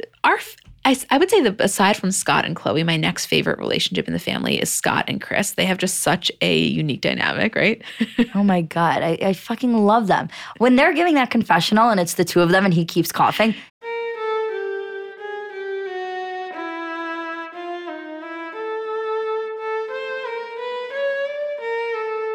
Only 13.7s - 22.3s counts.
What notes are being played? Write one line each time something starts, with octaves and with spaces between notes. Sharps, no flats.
A#4
A4
G4
G#4
G4
F#4
E4
F4
D#4
E4
A4
A4
C5
A#4
B4
C#5
D5
A#4
A4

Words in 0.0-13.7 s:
our. I, I would say that aside from Scott and Khloe, my next favorite relationship in the family is Scott and Kris. They have just such a unique dynamic, right? Oh my God. I, I fucking love them. When they're giving that confessional and it's the two of them and he keeps coughing,